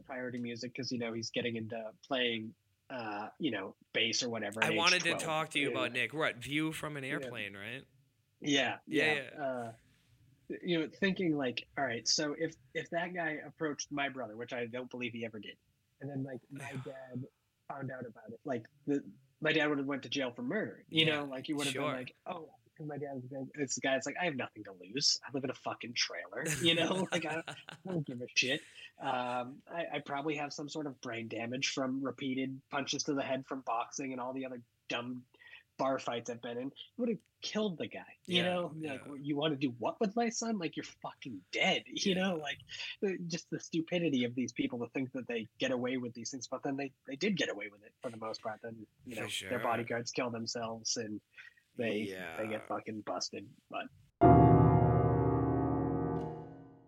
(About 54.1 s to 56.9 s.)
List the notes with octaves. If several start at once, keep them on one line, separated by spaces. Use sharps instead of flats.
A1 D#2 B2 F5